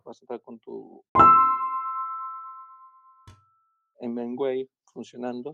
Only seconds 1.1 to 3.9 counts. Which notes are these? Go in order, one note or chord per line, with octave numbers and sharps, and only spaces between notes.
C6 E6